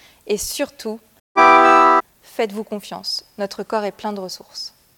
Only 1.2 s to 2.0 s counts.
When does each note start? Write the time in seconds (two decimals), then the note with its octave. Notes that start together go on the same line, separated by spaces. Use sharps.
1.37 B3 E4 G4 D6
1.64 E6